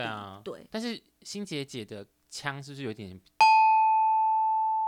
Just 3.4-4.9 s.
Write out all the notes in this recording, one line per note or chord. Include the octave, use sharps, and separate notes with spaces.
A5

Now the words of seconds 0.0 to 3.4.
对啊，对。但是欣姐姐的腔是不是有点